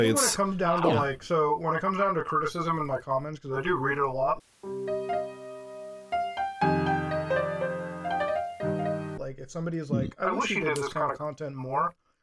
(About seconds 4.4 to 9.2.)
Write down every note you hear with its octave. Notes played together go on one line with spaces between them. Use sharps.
C3 G3
D#5
F5
D#5
F5
G5
F2 C3 D#3 G#5
G5
D#5
C5
D5
C5
F5
G5
D5
D#5
F5
G2 D#3 G3 D#5
F5
D#5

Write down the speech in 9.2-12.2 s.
Like, if somebody is hmm. like, "I wish you did this kind of content more,"